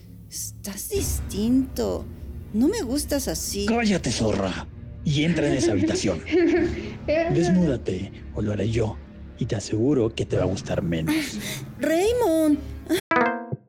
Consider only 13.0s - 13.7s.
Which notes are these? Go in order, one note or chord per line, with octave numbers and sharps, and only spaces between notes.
A#3 B3 E4 C5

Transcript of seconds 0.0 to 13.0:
Estás distinto. No me gustas así. Cállate, zorra. Y entra en esa habitación. Desnúdate, o lo haré yo. Y te aseguro que te va a gustar menos. Raymond.